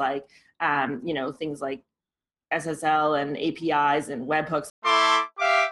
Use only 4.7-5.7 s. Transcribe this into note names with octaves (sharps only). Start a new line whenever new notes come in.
A3 E4 A4 C6 D6
G4 E5 F5 D6